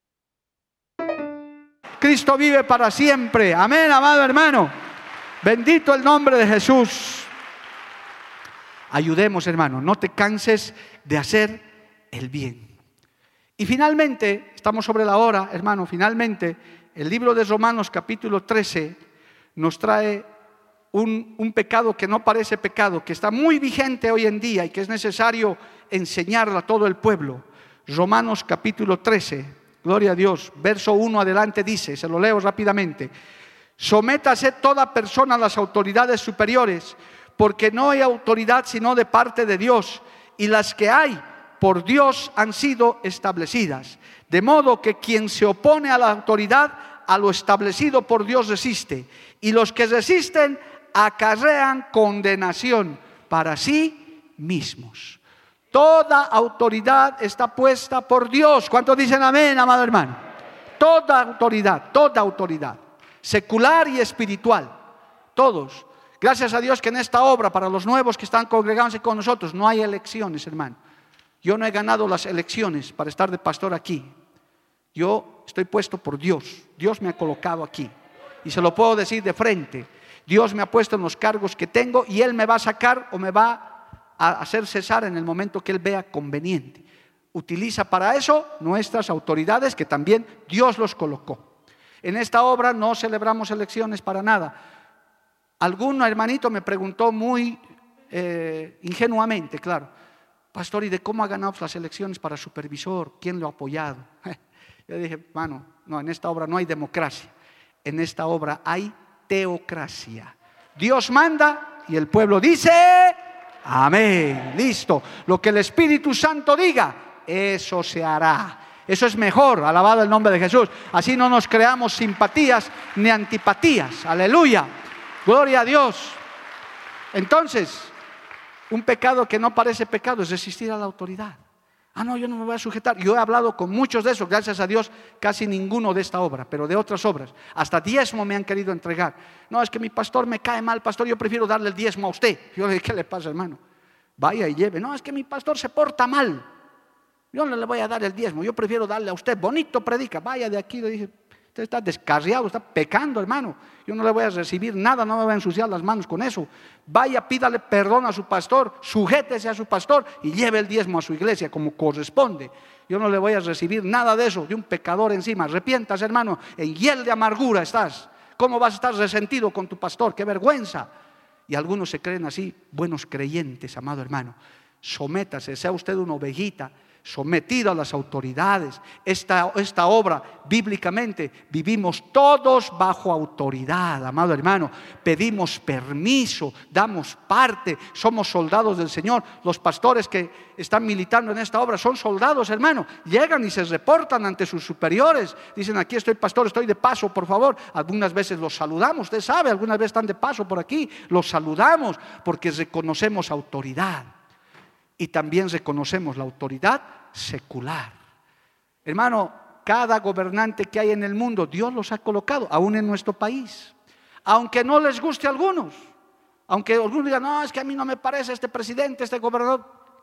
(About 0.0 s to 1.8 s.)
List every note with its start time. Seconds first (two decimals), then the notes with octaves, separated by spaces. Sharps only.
0.99 E4
1.09 D#5
1.18 D4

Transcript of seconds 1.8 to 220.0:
Cristo vive para siempre. Amén, amado hermano. Bendito el nombre de Jesús. Ayudemos, hermano. No te canses de hacer el bien. Y finalmente, estamos sobre la hora, hermano, finalmente, el libro de Romanos capítulo 13 nos trae un, un, pecado que no parece pecado, que está muy vigente hoy en día y que es necesario enseñarlo a todo el pueblo. Romanos capítulo 13, gloria a Dios, verso 1 adelante dice, se lo leo rápidamente, sométase toda persona a las autoridades superiores, porque no hay autoridad sino de parte de Dios, y las que hay por Dios han sido establecidas. De modo que quien se opone a la autoridad, a lo establecido por Dios resiste. Y los que resisten acarrean condenación para sí mismos. Toda autoridad está puesta por Dios. ¿Cuántos dicen amén, amado hermano? Toda autoridad, toda autoridad, secular y espiritual, todos. Gracias a Dios que en esta obra, para los nuevos que están congregándose con nosotros, no hay elecciones, hermano. Yo no he ganado las elecciones para estar de pastor aquí. Yo estoy puesto por Dios. Dios me ha colocado aquí. Y se lo puedo decir de frente. Dios me ha puesto en los cargos que tengo y Él me va a sacar o me va a hacer cesar en el momento que Él vea conveniente. Utiliza para eso nuestras autoridades que también Dios los colocó. En esta obra no celebramos elecciones para nada. Algún hermanito me preguntó muy eh, ingenuamente, claro, Pastor, ¿y de cómo ha ganado las elecciones para supervisor? ¿Quién lo ha apoyado? Yo dije, hermano, no, en esta obra no hay democracia. En esta obra hay teocracia. Dios manda y el pueblo dice, amén, listo. Lo que el Espíritu Santo diga, eso se hará. Eso es mejor, alabado el nombre de Jesús. Así no nos creamos simpatías ni antipatías. Aleluya. Gloria a Dios. Entonces, un pecado que no parece pecado es resistir a la autoridad. Ah, no, yo no me voy a sujetar. Yo he hablado con muchos de esos, gracias a Dios, casi ninguno de esta obra, pero de otras obras. Hasta diezmo me han querido entregar. No, es que mi pastor me cae mal, pastor, yo prefiero darle el diezmo a usted. Yo le dije, ¿qué le pasa, hermano? Vaya y lleve. No, es que mi pastor se porta mal. Yo no le voy a dar el diezmo, yo prefiero darle a usted. Bonito predica, vaya de aquí, le dije, usted está descarriado, está pecando, hermano. Yo no le voy a recibir nada, no me voy a ensuciar las manos con eso. Vaya, pídale perdón a su pastor, sujétese a su pastor y lleve el diezmo a su iglesia como corresponde. Yo no le voy a recibir nada de eso, de un pecador encima. Arrepientas, hermano, en hiel de amargura estás. ¿Cómo vas a estar resentido con tu pastor? ¡Qué vergüenza! Y algunos se creen así, buenos creyentes, amado hermano. Sométase, sea usted una ovejita sometido a las autoridades. Esta, esta obra, bíblicamente, vivimos todos bajo autoridad, amado hermano. Pedimos permiso, damos parte, somos soldados del Señor. Los pastores que están militando en esta obra son soldados, hermano. Llegan y se reportan ante sus superiores. Dicen, aquí estoy pastor, estoy de paso, por favor. Algunas veces los saludamos, usted sabe, algunas veces están de paso por aquí. Los saludamos porque reconocemos autoridad y también reconocemos la autoridad secular. Hermano, cada gobernante que hay en el mundo, Dios los ha colocado, aún en nuestro país. Aunque no les guste a algunos, aunque algunos digan, no, es que a mí no me parece este presidente, este gobernador,